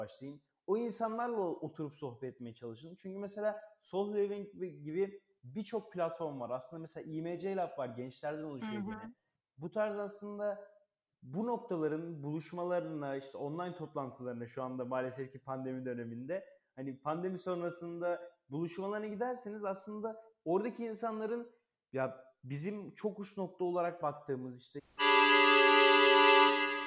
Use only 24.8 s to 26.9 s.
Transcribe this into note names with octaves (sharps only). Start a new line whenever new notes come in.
D4 G4 G#4 C#5 A5 B5